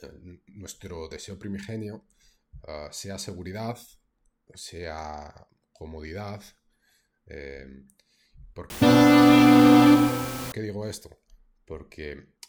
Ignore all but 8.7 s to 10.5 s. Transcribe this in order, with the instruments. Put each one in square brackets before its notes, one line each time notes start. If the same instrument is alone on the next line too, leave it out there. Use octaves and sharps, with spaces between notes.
[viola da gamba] B2 C4 [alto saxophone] B3 [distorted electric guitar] D4